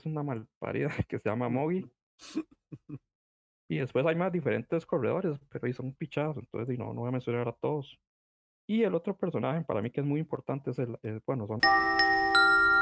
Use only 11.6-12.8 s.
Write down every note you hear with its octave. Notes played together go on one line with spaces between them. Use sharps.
E4 G4 A#6
A#6
F6